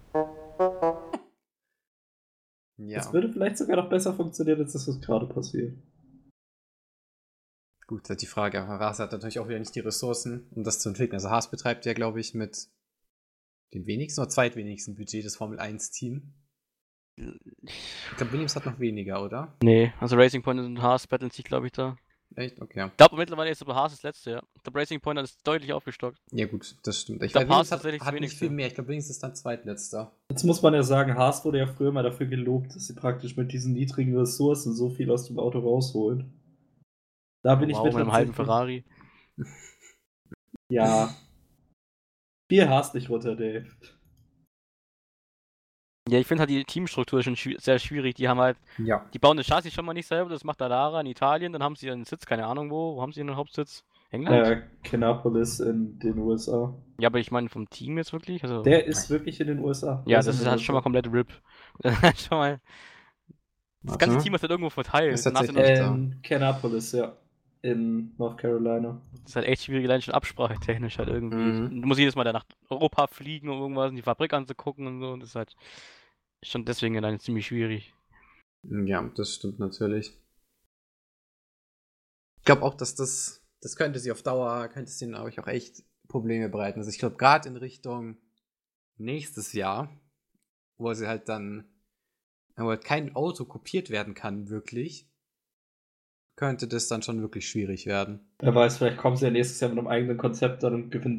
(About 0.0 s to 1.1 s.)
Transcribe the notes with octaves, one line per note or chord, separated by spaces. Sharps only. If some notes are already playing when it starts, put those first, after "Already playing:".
D#3
F#3
E3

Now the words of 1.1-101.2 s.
ja. Das würde vielleicht sogar noch besser funktionieren, als das, was gerade passiert. Gut, das ist die Frage. Haas hat natürlich auch wieder nicht die Ressourcen, um das zu entwickeln. Also Haas betreibt ja, glaube ich, mit dem wenigsten oder zweitwenigsten Budget des Formel 1-Team. Ich glaube, Williams hat noch weniger, oder? Nee, also Racing Point und Haas betteln sich, glaube ich, da. Echt? Okay. Ich glaube, mittlerweile ist aber Haas das letzte, ja. Ich glaube, Racing Point hat es deutlich aufgestockt. Ja, gut, das stimmt. Ich, ich glaube, Haas hat, hat nicht viel mehr. Ich glaube, Williams ist dann zweitletzter. Jetzt muss man ja sagen, Haas wurde ja früher mal dafür gelobt, dass sie praktisch mit diesen niedrigen Ressourcen so viel aus dem Auto rausholen. Da bin wow, ich mit einem halben Ferrari. Ja. Viel hast nicht runter, Dave. Ja, ich finde halt die Teamstruktur schon schw sehr schwierig. Die haben halt, ja. die bauen das Chassis schon mal nicht selber, das macht Lara in Italien, dann haben sie einen Sitz, keine Ahnung wo, wo haben sie einen Hauptsitz? England? Ja, Kannapolis in den USA. Ja, aber ich meine vom Team jetzt wirklich? Also, Der ist wirklich in den USA. Ja, das ist halt schon mal komplett RIP. schon mal. Das ganze Team ist halt irgendwo verteilt. Das ist tatsächlich in Kannapolis, ja in North Carolina. Das ist halt echt schwierig, allein schon absprachetechnisch halt irgendwie. Mhm. Du musst jedes Mal da nach Europa fliegen, um irgendwas in die Fabrik anzugucken und so. Und das ist halt schon deswegen allein ziemlich schwierig. Ja, das stimmt natürlich. Ich glaube auch, dass das, das könnte sie auf Dauer, könnte es ihnen auch echt Probleme bereiten. Also ich glaube, gerade in Richtung nächstes Jahr, wo sie halt dann, wo halt kein Auto kopiert werden kann, wirklich, könnte das dann schon wirklich schwierig werden. Wer weiß, vielleicht kommen sie ja nächstes Jahr mit einem eigenen Konzept dann und gewinnen